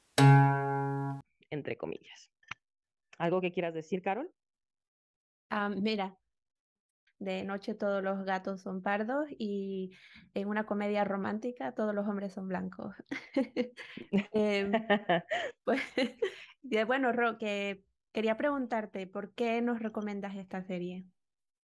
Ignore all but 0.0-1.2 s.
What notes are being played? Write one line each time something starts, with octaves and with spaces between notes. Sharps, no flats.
C#3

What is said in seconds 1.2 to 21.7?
entre comillas. ¿Algo que quieras decir, Carol? Ah, mira, de noche todos los gatos son pardos y en una comedia romántica todos los hombres son blancos. Em, pues, bueno, Ro, quería preguntarte, ¿por qué nos recomiendas esta serie?